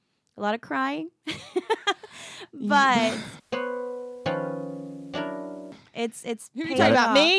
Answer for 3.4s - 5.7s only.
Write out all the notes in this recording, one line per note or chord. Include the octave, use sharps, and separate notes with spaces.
B3 C5 C#5 F#5
D#3 F3 C#4 B4 C#5 G5
F#3 D4 E4 A#4